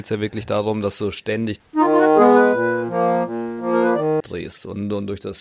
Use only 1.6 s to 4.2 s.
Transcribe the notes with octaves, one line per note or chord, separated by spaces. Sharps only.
D#4
D#3 F4
F4
F#4
G#3 B3 G#4
B4
A#2
F3 A#3
A#2
F3 A#3
A#4
B4
D#3 D5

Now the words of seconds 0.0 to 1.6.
es ja wirklich darum, dass du ständig